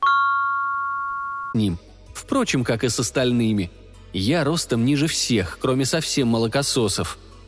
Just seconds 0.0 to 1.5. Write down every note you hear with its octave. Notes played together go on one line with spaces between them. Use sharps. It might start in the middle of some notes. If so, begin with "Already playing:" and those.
C#6 F6